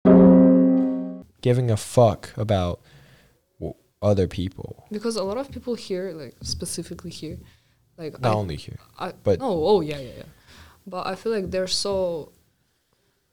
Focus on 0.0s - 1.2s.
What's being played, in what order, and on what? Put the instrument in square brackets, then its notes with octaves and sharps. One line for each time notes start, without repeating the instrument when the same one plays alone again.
[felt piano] F#3 C4 G4 G#4 D#5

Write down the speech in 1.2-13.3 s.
giving a fuck about w- other people Because a lot of people here, like specifically here, like not I, only here I but- no, oh yeah, yeah, yeah. But I feel like they're so.